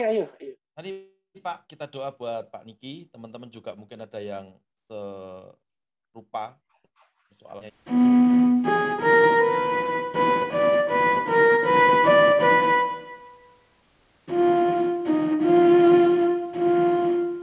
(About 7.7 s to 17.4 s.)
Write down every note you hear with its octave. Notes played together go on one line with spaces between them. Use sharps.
B3
G#4
A#4
B4
B4
D5
B4
A#4
B4
D5
B4
F4
D#4
F4
F4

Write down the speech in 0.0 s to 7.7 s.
okay, ayo, ayo. Nanti Pak kita doa buat Pak Niki. Teman-teman juga mungkin ada yang se rupa soalnya